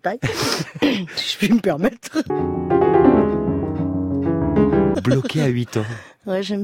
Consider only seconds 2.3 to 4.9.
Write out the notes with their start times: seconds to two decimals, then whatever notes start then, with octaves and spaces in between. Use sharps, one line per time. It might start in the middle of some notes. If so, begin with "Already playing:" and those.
Already playing: D3 F#4 G#4
2.39 F2
2.54 F2
2.70 C#3 F4 G4
2.81 F#4 G#4
2.85 E3
2.94 F4 G4
3.01 D2 C4 D4
3.12 A3
3.17 C#3 G#3
3.32 E3
3.48 F#2
3.63 D#3
3.79 F#2
3.94 F#2
4.10 C#3
4.26 E3
4.41 D2
4.56 C#3 G#3
4.72 E3 G3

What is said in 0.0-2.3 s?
taille. je puis me permettre.